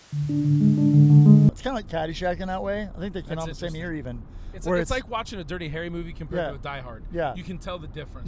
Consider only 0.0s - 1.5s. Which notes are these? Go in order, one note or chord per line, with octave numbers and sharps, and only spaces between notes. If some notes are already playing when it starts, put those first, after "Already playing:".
D3
D4
D3
G#3
D4
D3
D3
G#3